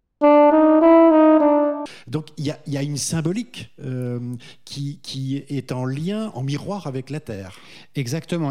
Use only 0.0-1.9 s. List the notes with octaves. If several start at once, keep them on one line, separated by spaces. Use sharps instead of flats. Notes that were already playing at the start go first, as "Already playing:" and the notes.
D4
D#4
E4
D#4
D4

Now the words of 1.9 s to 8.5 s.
Donc il y a, une symbolique euh, qui, est en lien, en miroir avec la Terre. Exactement.